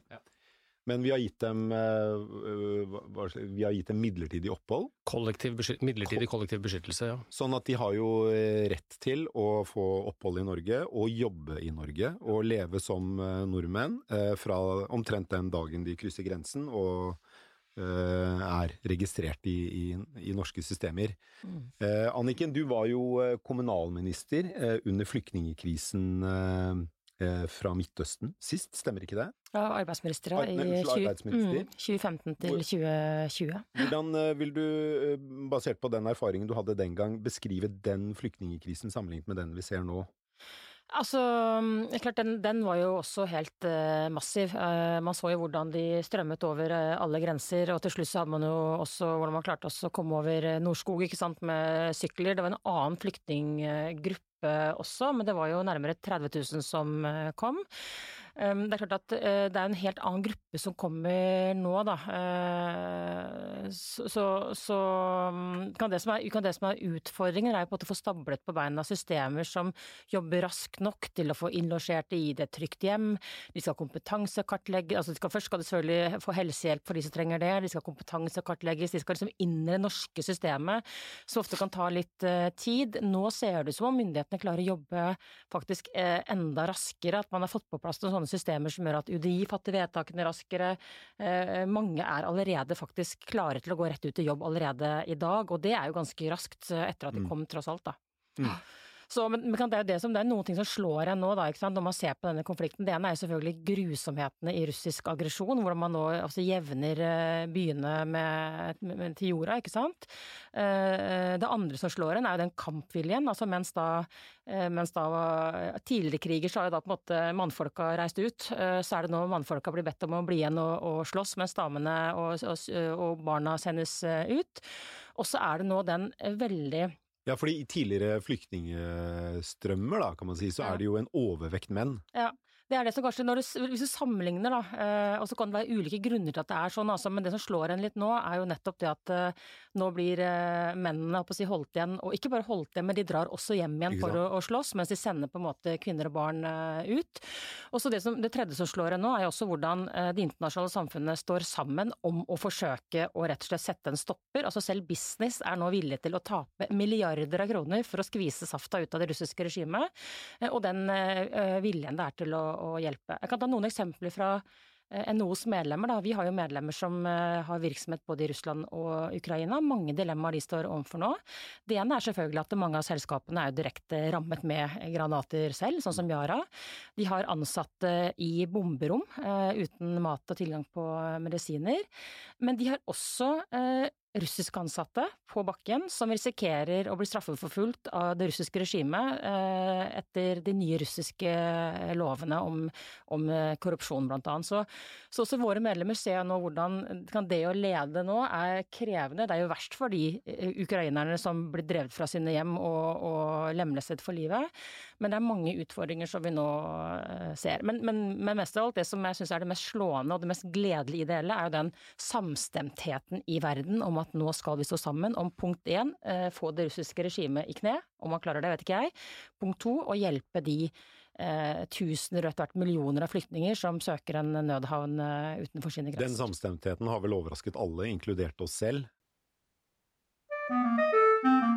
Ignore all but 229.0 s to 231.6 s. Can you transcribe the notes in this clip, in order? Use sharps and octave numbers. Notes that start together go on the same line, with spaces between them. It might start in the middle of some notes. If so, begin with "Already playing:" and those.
D5
B3
A#3
D#5
A4
C4
A#3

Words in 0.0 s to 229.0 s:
Ja. Men vi har gitt dem, eh, vi har gitt dem midlertidig opphold. Kollektiv midlertidig kollektiv beskyttelse, ja. Sånn at de har jo eh, rett til å få opphold i Norge og jobbe i Norge og leve som eh, nordmenn fra omtrent den dagen de krysser grensen og er registrert i, i, i norske systemer. Mm. Anniken, du var jo kommunalminister under flyktningkrisen fra Midtøsten sist, stemmer ikke det? Ja, arbeidsminister i 20, mm, 2015 til 2020. Hvordan eh, vil du, eh, basert på den erfaringen du hadde den gang, beskrive den flyktningkrisen sammenlignet med den vi ser nå? Altså, klart den, den, var jo også helt uh, massiv. Uh, man så jo hvordan de strømmet over uh, alle grenser, og til slutt så hadde man jo også hvordan man klarte også å komme over Norskog ikke sant, med sykler. Det var en annen flyktninggruppe også, men det var jo nærmere 30 000 som kom. Ehm, det er klart at eh, det er en helt annen gruppe som kommer nå, da. Eh, så, så, mm, kan, det er, kan, det som er, utfordringen, er på å få stablet på beina systemer som jobber raskt nok til å få innlosjerte i det trygt hjem. De skal kompetansekartlegge, altså skal, Først skal de selvfølgelig få helsehjelp for de som trenger det, de skal kompetansekartlegges, de skal liksom inn i det norske systemet, som ofte kan ta litt uh, tid. Nå ser det ut som om myndighetene klarer å jobbe faktisk enda raskere, at man har fått på plass noen sånne systemer som gjør at UDI fatter vedtakene raskere. Eh, mange er allerede faktisk klare til å gå rett ut i jobb allerede i dag, og det er jo ganske raskt eh, etter at de mm. kom, tross alt, da. Mm. Så, men, men det, er det, som, det er noen ting som slår en nå, da, når man ser på denne konflikten. Det ene er selvfølgelig grusomhetene i russisk aggresjon, hvor man nå altså, jevner eh, byene med, med, til jorda, ikke sant. Eh, det andre som slår en, er jo den kampviljen. altså Mens da, eh, mens da tidligere kriger så har jo da på en måte mannfolka reist ut, så er det nå mannfolka blir bedt om å bli igjen og, og slåss, mens damene og, og, og barna sendes ut. Og så er det nå den veldig ja, fordi i tidligere flyktningstrømmer, da, kan man si, så ja. er det jo en overvekt menn. Ja, det er det som kanskje, du, Hvis du sammenligner, da, eh, og så kan det være ulike grunner til at det er sånn, altså, men det som slår en litt nå, er jo nettopp det at uh, nå blir uh, mennene si, holdt igjen, og ikke bare holdt igjen, men de drar også hjem igjen for å, å, slåss, mens de sender på en måte kvinner og barn ut. Og så det, som, det tredje som slår en nå, er jo også hvordan det internasjonale samfunnet står sammen om å forsøke å rett og slett sette en stopper. Altså selv business er nå villig til å tape milliarder av kroner for å skvise safta ut av det russiske regimet, og den viljen det er til å å hjelpe. Jeg kan ta noen eksempler fra NOs NHOs medlemmer. Da. Vi har jo medlemmer som eh, har virksomhet både i Russland og Ukraina. Mange dilemmaer de står overfor nå. Det ene er selvfølgelig at mange av selskapene er jo direkte rammet med granater selv, sånn som Yara. De har ansatte i bomberom eh, uten mat og tilgang på medisiner. Men de har også russiske ansatte på bakken som risikerer å bli straffeforfulgt av det russiske regimet eh, etter de nye russiske eh, lovene om, om eh, korrupsjon, blant annet. Så, så, også våre medlemmer ser nå hvordan det å lede nå er krevende. Det er jo verst for de ukrainerne som blir drevet fra sine hjem og, og lemlestet for livet, men det er mange utfordringer som vi nå ser. Men, men, men mest av alt, det som jeg syns er det mest slående og det mest gledelige i det hele, er jo den samstemtheten i verden om at nå skal vi stå sammen om punkt én, eh, få det russiske regimet i kne, om man klarer det vet ikke jeg. Punkt to, å hjelpe de eh, tusener og etter hvert millioner av flyktninger som søker en nødhavn eh, utenfor sine grenser. Den samstemtheten har vel overrasket alle, inkludert oss selv?